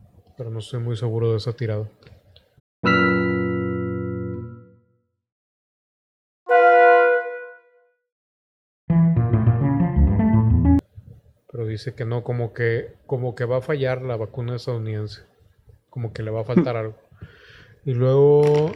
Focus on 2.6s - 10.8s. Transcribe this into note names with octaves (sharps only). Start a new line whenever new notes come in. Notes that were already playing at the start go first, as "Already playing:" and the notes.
F#2 A#2 B4 E6 F6 B6
F4 B4 F5
E3
A#2
A2
A#2
C#3
F3
C#2
G2
A3
A2
E2
C#4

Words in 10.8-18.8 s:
Pero dice que no, como que, como que va a fallar la vacuna estadounidense. como que le va a faltar algo. Y luego...